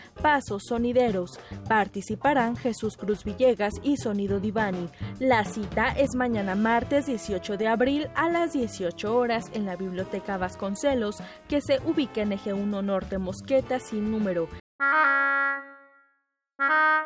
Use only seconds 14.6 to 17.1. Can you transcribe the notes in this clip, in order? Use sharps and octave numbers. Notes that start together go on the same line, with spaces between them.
C#4
D#4
C#4
C#4
D#4